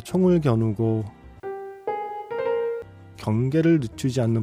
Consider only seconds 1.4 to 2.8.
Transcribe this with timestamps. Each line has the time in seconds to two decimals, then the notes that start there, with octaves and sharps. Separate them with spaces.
1.43 G4
1.87 G#4
2.31 A#4
2.39 C5
2.45 A#4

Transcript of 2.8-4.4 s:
경계를 늦추지 않는